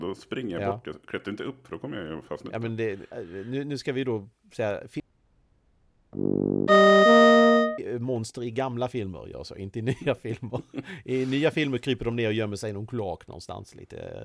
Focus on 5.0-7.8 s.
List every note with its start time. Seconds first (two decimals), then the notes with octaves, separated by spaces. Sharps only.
6.15 G1
6.68 G3 D#5
7.06 A#3